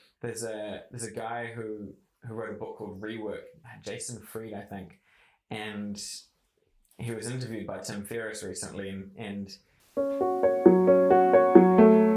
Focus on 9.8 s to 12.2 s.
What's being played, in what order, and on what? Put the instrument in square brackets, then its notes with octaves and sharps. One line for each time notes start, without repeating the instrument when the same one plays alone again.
[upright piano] C#4
F#4
C#5
F#3
C#4
F#4
C#5
F#3
A3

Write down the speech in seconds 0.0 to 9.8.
there's a there's a guy who who wrote a book called Rework, Jason Fried, I think, and he was interviewed by Tim Ferriss recently, and, and